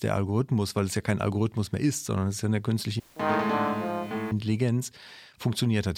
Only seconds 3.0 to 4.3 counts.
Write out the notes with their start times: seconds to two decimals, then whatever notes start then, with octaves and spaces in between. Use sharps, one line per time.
3.19 G#2 D#3
3.29 A2
3.39 G#2
3.50 G#2 D3
3.80 F3
4.11 A2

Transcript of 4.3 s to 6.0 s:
Intelligenz, funktioniert hat.